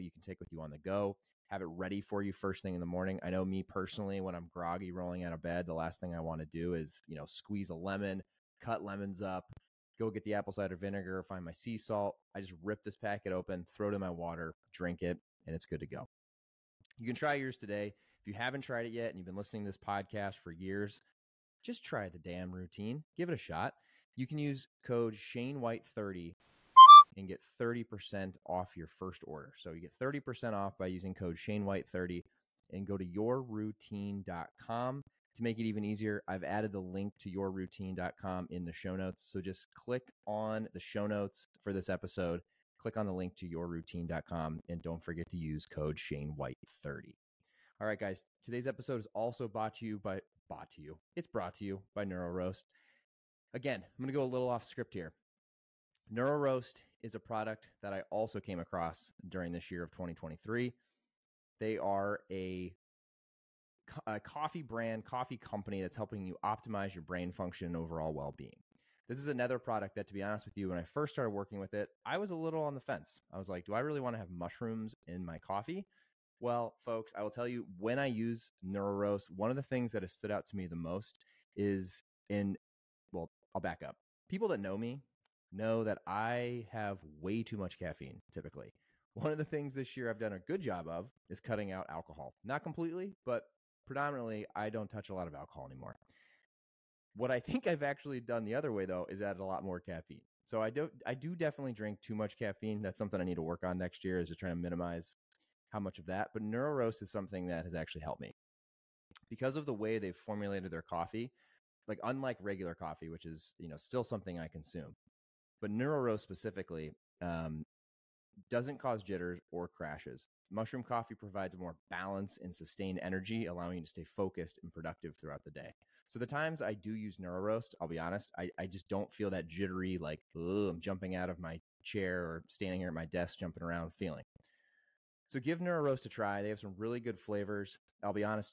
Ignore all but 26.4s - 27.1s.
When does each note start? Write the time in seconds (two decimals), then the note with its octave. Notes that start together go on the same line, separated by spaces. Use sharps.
26.77 C6
26.88 D6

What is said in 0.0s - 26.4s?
you can take with you on the go, have it ready for you first thing in the morning. I know me personally, when I'm groggy rolling out of bed, the last thing I want to do is, you know, squeeze a lemon, cut lemons up, go get the apple cider vinegar, find my sea salt. I just rip this packet open, throw it in my water, drink it, and it's good to go. You can try yours today. If you haven't tried it yet and you've been listening to this podcast for years, just try the damn routine. Give it a shot. You can use code Shane White 30